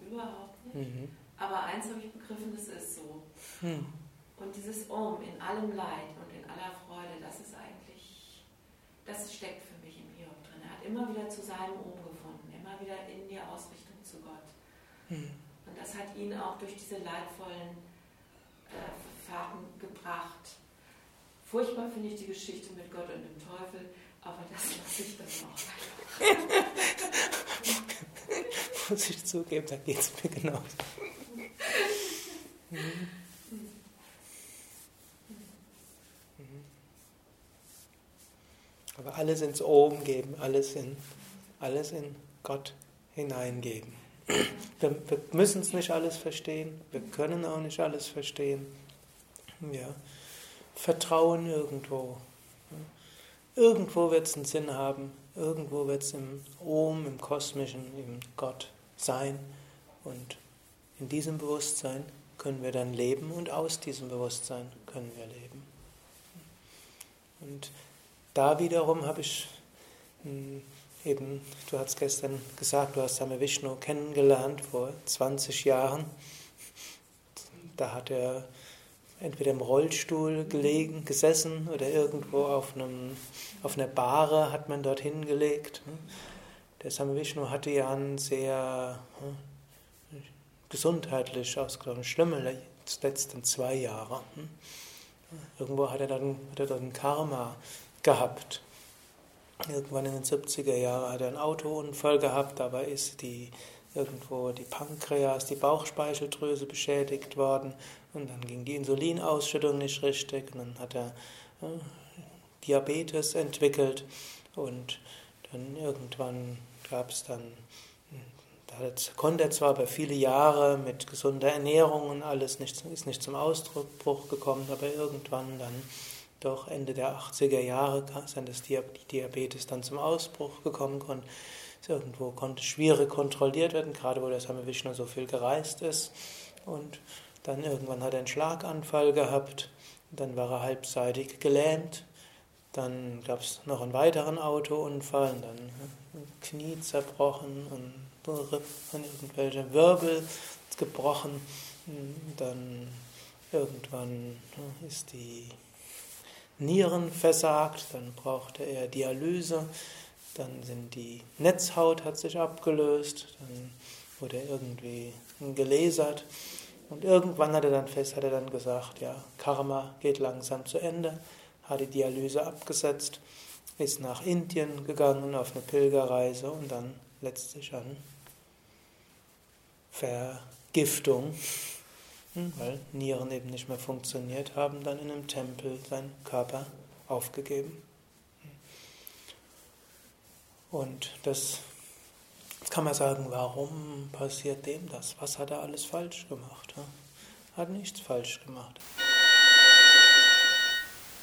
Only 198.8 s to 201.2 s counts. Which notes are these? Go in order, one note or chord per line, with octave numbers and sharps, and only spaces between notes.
F#6 A#6